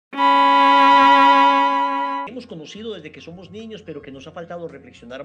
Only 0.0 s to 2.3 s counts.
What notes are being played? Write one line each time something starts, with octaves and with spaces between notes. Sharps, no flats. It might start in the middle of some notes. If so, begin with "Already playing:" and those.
C#4 B5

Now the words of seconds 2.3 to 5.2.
hemos conocido desde que somos niños, pero que nos ha faltado reflexionar